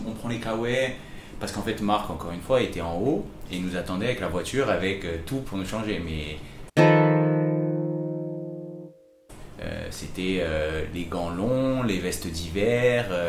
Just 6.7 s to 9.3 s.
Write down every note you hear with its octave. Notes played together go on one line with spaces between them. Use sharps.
D#3 F3 A4 B4